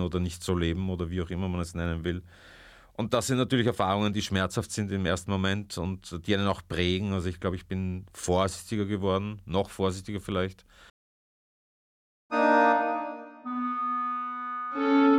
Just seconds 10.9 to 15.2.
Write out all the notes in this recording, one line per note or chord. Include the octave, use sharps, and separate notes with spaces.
A#3 D4 D#4 D#6
B3
C#4 A4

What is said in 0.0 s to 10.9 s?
oder nicht so leben oder wie auch immer man es nennen will. Und das sind natürlich Erfahrungen, die schmerzhaft sind im ersten Moment und die einen auch prägen. Also ich glaube, ich bin vorsichtiger geworden, noch vorsichtiger vielleicht,